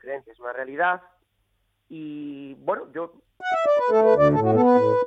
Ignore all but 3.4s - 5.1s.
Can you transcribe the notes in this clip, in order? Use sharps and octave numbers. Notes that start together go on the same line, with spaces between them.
F#5
E5
D5
B4
A3 A4
B4
D2
D5
A2 A4
F#4
B3 A4
B4
A2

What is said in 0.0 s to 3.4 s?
creencia, es una realidad. Y bueno, yo